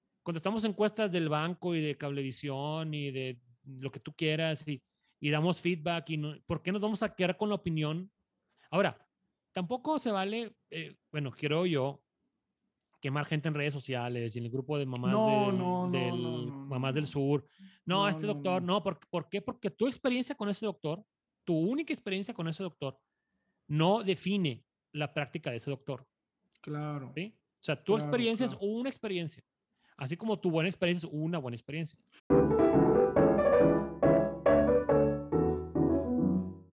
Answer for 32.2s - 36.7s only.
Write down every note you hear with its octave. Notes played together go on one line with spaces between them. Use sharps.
D2 C#3 E3 G4 B4
A4
E4 G4
C#2 C#3 E3 F#4 A4
A4
G4 B4
C#2 C#3 E3 A4 C#5
D5
C#5
B4 D5
C#2 C#3 E3
C#2 C#3 E3 C#5 E5
D2 D3 C#5 E5
B4 D5
D2 D3 A4 C#5
E2 C#3 E3 F#4 A4
E2 C#3 E3 D4 F#4
C#4 E4
B3
F#2 E3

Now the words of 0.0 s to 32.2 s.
contestamos encuestas del banco y de cablevisión y de lo que tú quieras y, y damos feedback, y no, ¿por qué nos vamos a quedar con la opinión? Ahora, tampoco se vale, eh, bueno, creo yo, quemar gente en redes sociales y en el grupo de mamás, del, mamás del sur. No, este doctor, no, ¿por, ¿por qué? Porque tu experiencia con ese doctor, tu única experiencia con ese doctor, no define la práctica de ese doctor. Claro. ¿sí? O sea, tu experiencia es una experiencia. Así como tu buena experiencia es una buena experiencia.